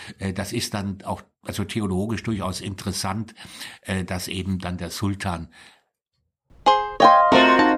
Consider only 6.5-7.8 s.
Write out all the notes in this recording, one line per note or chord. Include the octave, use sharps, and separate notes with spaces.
G#4 C5
C#5 D#5 F5 G5 G#5 C6
A3 C4 F4 F#4 A#4 C5 D#6
D#4 A5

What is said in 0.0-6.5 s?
äh, das ist dann auch also theologisch durchaus interessant, äh, dass eben dann der Sultan